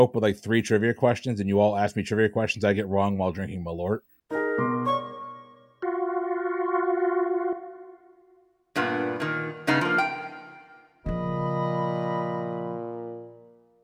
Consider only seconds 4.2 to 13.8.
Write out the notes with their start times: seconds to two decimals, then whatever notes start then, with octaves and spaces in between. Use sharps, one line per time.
4.31 D#4 G#4 A#4
4.58 B2 C6 D6
4.86 C#5 D5 C#6
5.82 F4 F#4
8.76 G2 A#2 B3
9.20 A#2 D#3
9.67 G2 C#3 B3 D#4
9.81 F3 A#3
9.98 G5
11.06 A#2 C#3 F3 D#5 B5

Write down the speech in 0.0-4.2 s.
up with like three trivia questions, and you all ask me trivia questions I get wrong while drinking Malort